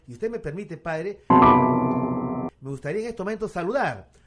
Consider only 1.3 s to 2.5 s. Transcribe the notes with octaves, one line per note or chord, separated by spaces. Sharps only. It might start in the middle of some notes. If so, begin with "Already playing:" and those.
Already playing: C3 F#3 B3 A5 B5 C6
B5 D6